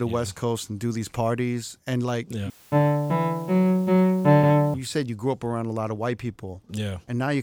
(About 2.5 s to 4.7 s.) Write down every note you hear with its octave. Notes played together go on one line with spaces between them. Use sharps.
D3
E3
F#3
F#3
D3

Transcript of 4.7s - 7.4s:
you said you grew up around a lot of white people yeah, and now you're